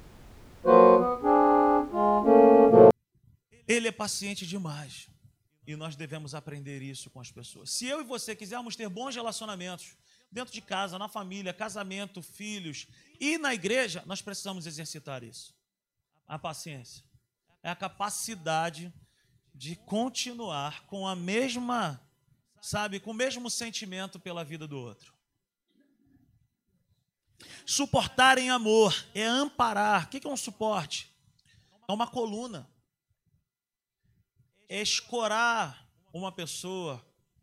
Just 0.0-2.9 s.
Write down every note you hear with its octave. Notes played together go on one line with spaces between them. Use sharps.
F3 F#3 A#3 F#4 B4 C5
B3
C4 D4 G#4
G#3 F4
A3 A#3 C#4
A2 C3 F3 F#3 A3 A#3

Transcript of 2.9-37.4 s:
Ele é paciente demais. E nós devemos aprender isso com as pessoas. Se eu e você quisermos ter bons relacionamentos, dentro de casa, na família, casamento, filhos e na igreja, nós precisamos exercitar isso a paciência? É a capacidade de continuar com a mesma, sabe, com o mesmo sentimento pela vida do outro. Suportar em amor é amparar. O que é um suporte? É uma coluna. É escorar uma pessoa.